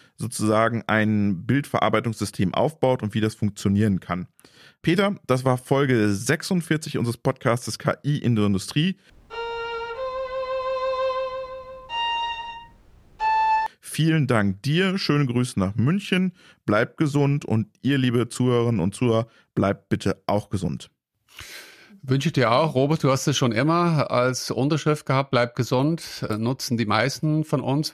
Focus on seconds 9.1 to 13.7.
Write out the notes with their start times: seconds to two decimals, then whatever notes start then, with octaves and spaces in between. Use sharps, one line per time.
9.31 A#4
9.97 C5
11.90 A#5
13.20 A5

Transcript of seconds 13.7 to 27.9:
Vielen Dank dir. Schöne Grüße nach München. Bleib gesund und ihr, liebe Zuhörerinnen und Zuhörer, bleibt bitte auch gesund. Wünsche ich dir auch. Robert, du hast es schon immer als Unterschrift gehabt. Bleib gesund. Nutzen die meisten von uns.